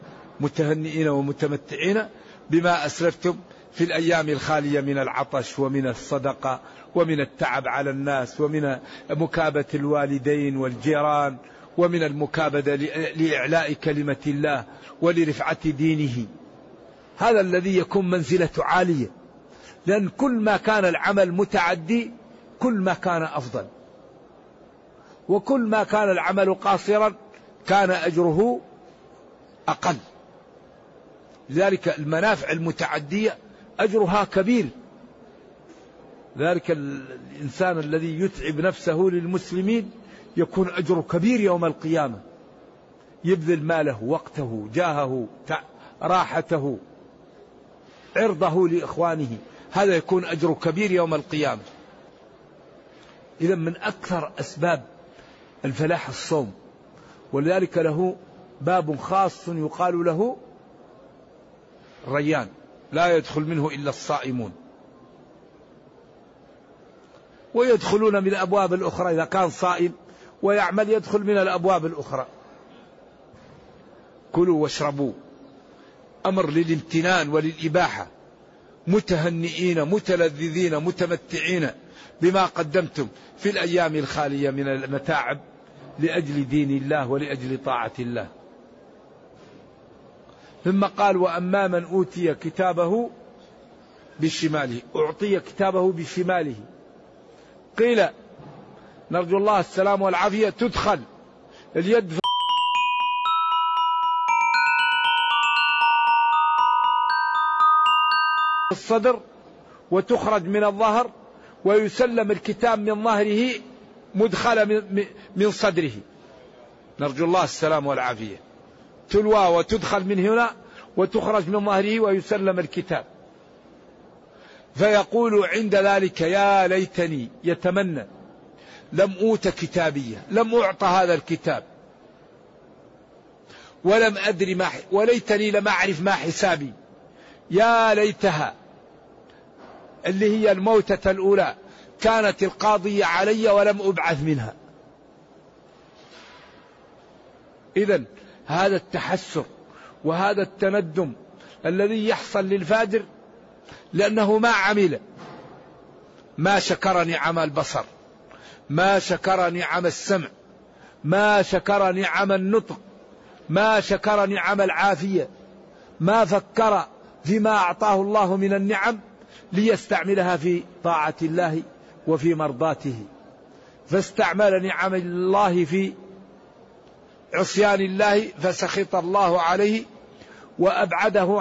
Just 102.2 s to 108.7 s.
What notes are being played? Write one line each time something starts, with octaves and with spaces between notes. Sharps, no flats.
B5 G7
F#7
B5
F7
B5 D#7
B5
E6
B5
B5
B5
A#5 D7
D7
F#6 D#7
E7
F#6 F#7
F#7
A#5 G7
F#7
D6 F7
E7
F#6 F7
E7
A#5
A#5
D#6
B5
B5
G6
D#6
D#6
B5 F7
G6
D#6